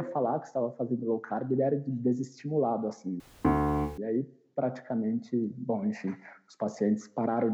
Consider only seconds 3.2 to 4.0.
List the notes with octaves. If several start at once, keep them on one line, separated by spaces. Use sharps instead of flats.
D2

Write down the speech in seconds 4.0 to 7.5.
E aí, praticamente, bom, enfim, os pacientes pararam